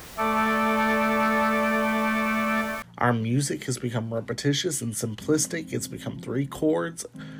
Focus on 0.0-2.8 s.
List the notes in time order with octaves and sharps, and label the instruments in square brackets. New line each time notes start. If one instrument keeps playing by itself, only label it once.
[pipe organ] A3 A4 D5